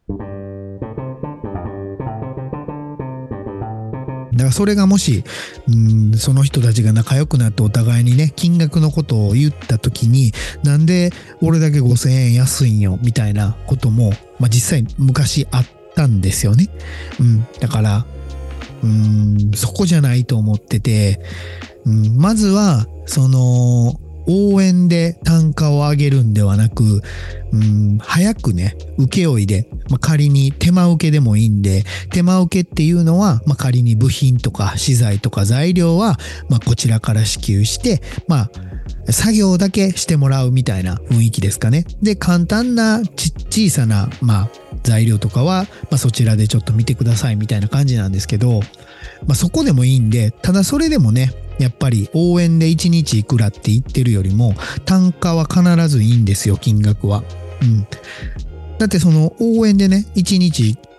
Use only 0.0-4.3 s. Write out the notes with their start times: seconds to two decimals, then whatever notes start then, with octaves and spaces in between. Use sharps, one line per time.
0.09 G2
0.20 G2
0.82 A2
0.97 C3
1.23 D3
1.44 G2
1.55 F2
1.65 G2
2.00 C3
2.06 A2
2.22 C3
2.37 C3
2.53 D3
2.68 D3
2.99 C3
3.31 G2
3.46 G2
3.61 A2
3.93 C3
4.08 C3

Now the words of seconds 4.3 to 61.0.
だからそれがもし、うん、その人たちが仲良くなってお互いにね、金額のことを言った時に、なんで 俺だけ5000円安いんよ、みたいなことも、まあ実際昔あったんですよね。うん。だから、うん、そこじゃないと思ってて、うん、まずは、その、応援で単価を上げるんではなく、うん、早くね、請負で、まあ、仮に手間受けでもいいんで、手間受けっていうのは、まあ、仮に部品とか資材とか材料は、まあ、こちらから支給して、まあ、作業だけしてもらうみたいな雰囲気ですかね。で、簡単なち小さな、まあ、材料とかは、まあ、そちらでちょっと見てくださいみたいな感じなんですけど、まあ、そこでもいいんで、ただそれでもね、やっぱり応援で1日いくらって言ってるよりも 単価は必ずいいんですよ、金額は。うん。だってその応援でね、1日